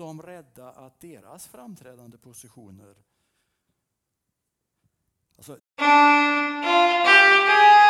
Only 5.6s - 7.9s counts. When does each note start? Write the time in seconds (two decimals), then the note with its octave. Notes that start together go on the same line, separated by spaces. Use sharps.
5.80 D4
6.63 F4
7.05 G4
7.47 G#4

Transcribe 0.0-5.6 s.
de rädda att deras framträdande positioner, alltså